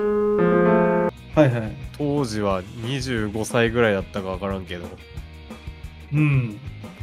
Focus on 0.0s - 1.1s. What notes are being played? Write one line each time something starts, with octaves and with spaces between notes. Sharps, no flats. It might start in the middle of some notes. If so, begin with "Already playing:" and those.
Already playing: G#3
F3
F3
A3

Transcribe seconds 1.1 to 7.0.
はいはい。当時は25歳ぐらいだったかわからんけど、うん。